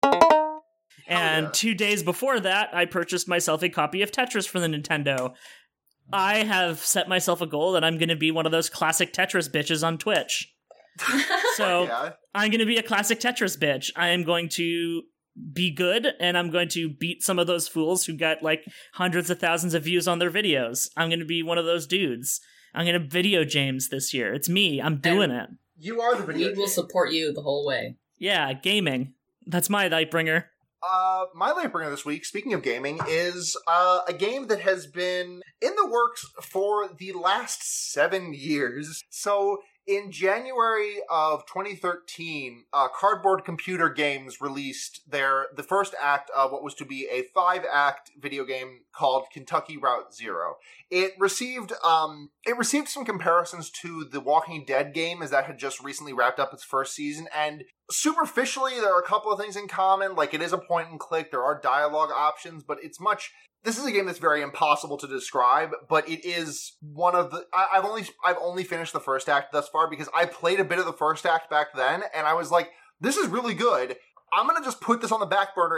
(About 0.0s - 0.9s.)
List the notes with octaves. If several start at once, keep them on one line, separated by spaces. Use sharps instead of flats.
C#4
F3
E4
D#4